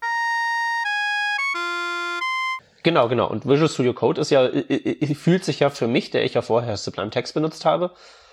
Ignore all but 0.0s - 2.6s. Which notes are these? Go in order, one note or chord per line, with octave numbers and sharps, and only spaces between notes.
A#5
G#5
C#6
F4
C6